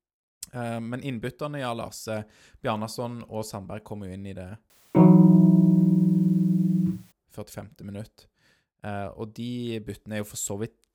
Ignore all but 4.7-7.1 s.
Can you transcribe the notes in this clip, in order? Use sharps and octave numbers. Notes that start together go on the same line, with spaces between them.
E3 F#3 D#4 E4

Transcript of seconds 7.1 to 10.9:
45. minutt. Eh, og de byttene er jo for så vidt